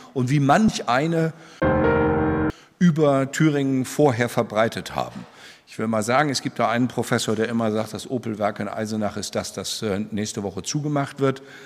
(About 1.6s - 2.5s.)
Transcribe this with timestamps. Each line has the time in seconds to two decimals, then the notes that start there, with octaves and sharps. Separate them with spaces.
1.62 F1 D#2 D#3 C5
1.84 A#4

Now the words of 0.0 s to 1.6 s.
und wie manch eine